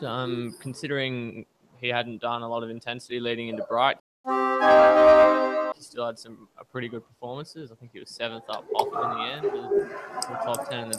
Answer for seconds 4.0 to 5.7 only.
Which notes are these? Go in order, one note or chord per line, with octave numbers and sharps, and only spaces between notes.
C4 G4
C4 D#4 G4 G#5
G5
F5
C4 D#4 G4 D#5
G5
C5